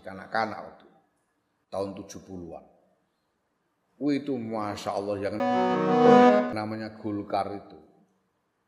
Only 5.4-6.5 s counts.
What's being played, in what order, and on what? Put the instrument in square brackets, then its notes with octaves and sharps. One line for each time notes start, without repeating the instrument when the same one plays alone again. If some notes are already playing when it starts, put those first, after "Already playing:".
Already playing: [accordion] B3 [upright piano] C#5
[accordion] F#3
D#3
B3
[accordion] G#3 [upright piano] B4
[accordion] G#3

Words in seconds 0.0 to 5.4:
kanak-kanak waktu tahun 70-an. Wih itu masya Allah yang